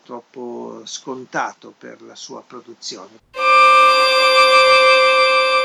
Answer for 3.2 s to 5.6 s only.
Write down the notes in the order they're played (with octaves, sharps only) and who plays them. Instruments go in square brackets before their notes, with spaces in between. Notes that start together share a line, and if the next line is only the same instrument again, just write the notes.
[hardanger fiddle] C5 D6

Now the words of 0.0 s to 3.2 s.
troppo scontato per la sua produzione.